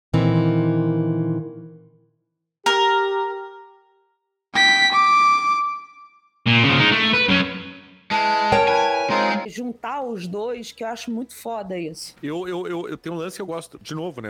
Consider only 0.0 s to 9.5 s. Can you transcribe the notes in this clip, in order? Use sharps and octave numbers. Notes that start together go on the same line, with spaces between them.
A#2 D#3 E3 C4
G4 A#4
G5 B6
D6
A#2
C#3 F3
G#3 D#4
A3
B4
F#2 C#4
G#3 E4 B4 A5 F6
C#4 A#4 C#5 G5
E4 B4 G#5
G#3 C4 D#4 F4 G#4